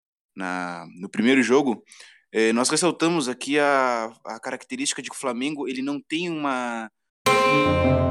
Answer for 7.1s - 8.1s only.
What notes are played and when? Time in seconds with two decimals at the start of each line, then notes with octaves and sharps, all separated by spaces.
7.26 G#3 C4
7.46 D3
7.65 F2
7.84 C3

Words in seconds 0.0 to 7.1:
na no primeiro jogo, é, nós ressaltamos aqui a, a característica de que o Flamengo ele não tem uma,